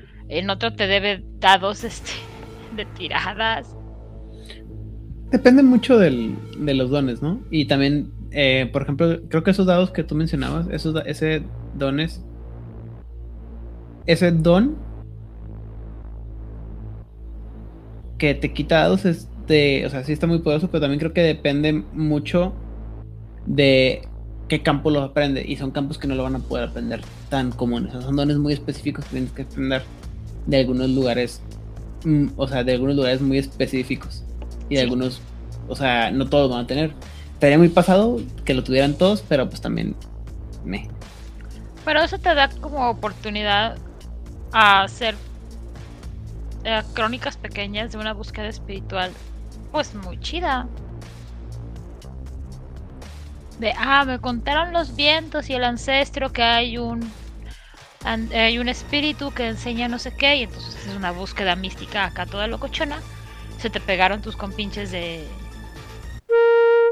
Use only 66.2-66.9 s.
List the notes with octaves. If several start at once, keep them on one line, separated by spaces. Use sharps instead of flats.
A#4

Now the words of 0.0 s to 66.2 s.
en otro te debe dados este de tiradas. Depende mucho del, de los dones, ¿no? Y también, eh, por ejemplo, creo que esos dados que tú mencionabas, esos, ese dones, ese don que te quita dados es de, o sea, sí está muy poderoso, pero también creo que depende mucho de qué campo lo aprende. Y son campos que no lo van a poder aprender tan comunes. son dones muy específicos que tienes que aprender de algunos lugares, mm, o sea, de algunos lugares muy específicos. Y de algunos, o sea, no todos van a tener. Estaría muy pasado que lo tuvieran todos, pero pues también me. Pero eso te da como oportunidad a hacer eh, crónicas pequeñas de una búsqueda espiritual, pues muy chida. De, ah, me contaron los vientos y el ancestro que hay un hay un espíritu que enseña no sé qué y entonces es una búsqueda mística acá toda locochona. Se te pegaron tus compinches de